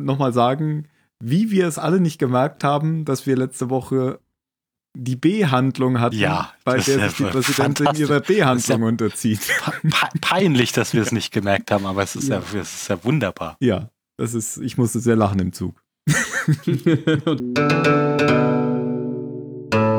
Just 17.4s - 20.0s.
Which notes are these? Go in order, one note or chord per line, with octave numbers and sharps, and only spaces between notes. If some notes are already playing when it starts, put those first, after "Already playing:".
Already playing: B2
D3
E3
D3
D3
B2
A2